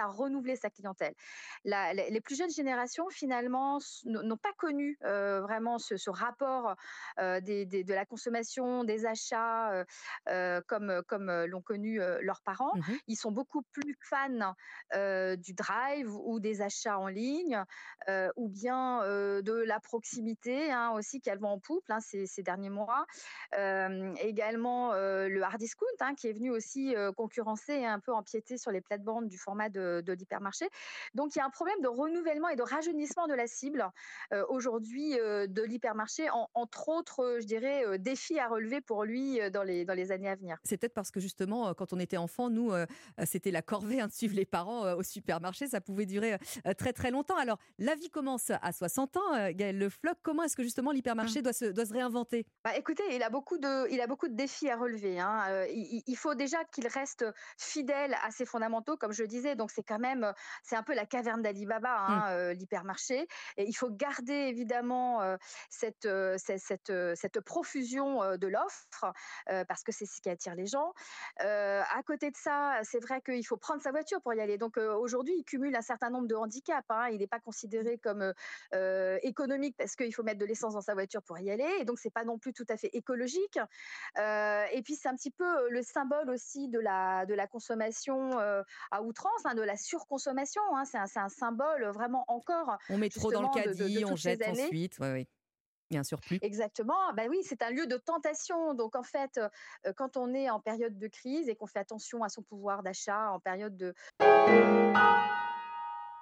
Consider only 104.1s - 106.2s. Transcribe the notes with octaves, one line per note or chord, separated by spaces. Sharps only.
E4 G#4 C#5 G5
G#3 A#3 F4 G5 B6
G#5 A#5 D#6 F#6